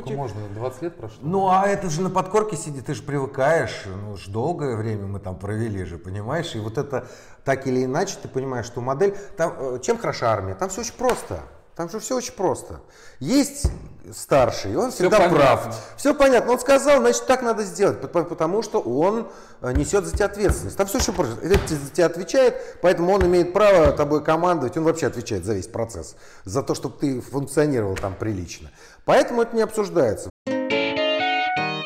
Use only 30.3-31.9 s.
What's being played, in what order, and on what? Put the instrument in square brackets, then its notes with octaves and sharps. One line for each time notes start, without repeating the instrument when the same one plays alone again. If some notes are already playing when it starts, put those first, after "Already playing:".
[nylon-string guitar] C4 D#4
[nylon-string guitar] C#4 E4 A4 [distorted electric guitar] D4 A#4
[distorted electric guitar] F4 [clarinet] D#5
[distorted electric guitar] D#4 [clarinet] F#5
[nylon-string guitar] D#3 G3 [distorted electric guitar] D#5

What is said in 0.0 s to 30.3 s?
Сколько можно? 20 лет прошло? Ну, а это же на подкорке сидит, ты же привыкаешь, ну уж долгое время мы там провели же, понимаешь? И вот это так или иначе, ты понимаешь, что модель, там, э, чем хороша армия? Там все очень просто. Там же все очень просто. Есть старший, он всегда понятно. прав. Все понятно. Он сказал, значит, так надо сделать, пот- потому что он э, несет за тебя ответственность. Там все очень просто. Этот за тебя отвечает, поэтому он имеет право тобой командовать. Он вообще отвечает за весь процесс, за то, чтобы ты функционировал там прилично. Поэтому это не обсуждается.